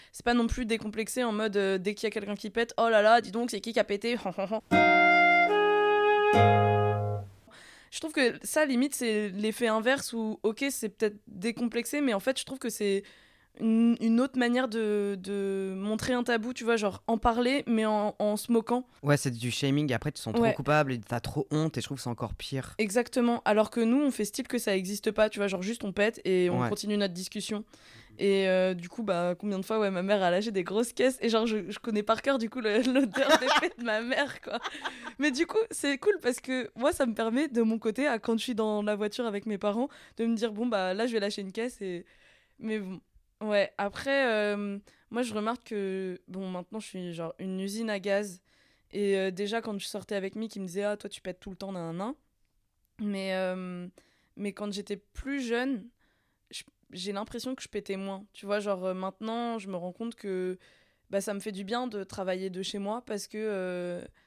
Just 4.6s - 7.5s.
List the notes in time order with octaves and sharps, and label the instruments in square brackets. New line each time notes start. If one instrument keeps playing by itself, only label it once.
[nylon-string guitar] F#3 D#4 [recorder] F5
[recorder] G#4
[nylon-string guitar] G#2 A#4 F5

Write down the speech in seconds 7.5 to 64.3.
Je trouve que ça, limite, c'est l'effet inverse où, ok, c'est peut-être décomplexé, mais en fait, je trouve que c'est une, une autre manière de, de montrer un tabou, tu vois, genre en parler, mais en, en se moquant. Ouais, c'est du shaming. Après, tu te sens trop Ouais. coupable et t'as trop honte. Et je trouve que c'est encore pire. Exactement. Alors que nous, on fait style que ça existe pas, tu vois, genre juste on pète et on Ouais. continue notre discussion. Et euh, du coup, bah, combien de fois, ouais, ma mère a lâché des grosses caisses et genre, je, je connais par cœur, du coup, l'odeur des pets de ma mère, quoi. Mais du coup, c'est cool parce que moi, ça me permet, de mon côté, à, quand je suis dans la voiture avec mes parents, de me dire, bon, bah, là, je vais lâcher une caisse et. Mais bon. Ouais, après, euh, moi, je remarque que, bon, maintenant, je suis genre une usine à gaz. Et euh, déjà, quand je sortais avec Mick, il me disait, ah, toi, tu pètes tout le temps d'un nain. Mais, euh, mais quand j'étais plus jeune, je- j'ai l'impression que je pétais moins. Tu vois, genre maintenant, je me rends compte que bah, ça me fait du bien de travailler de chez moi parce que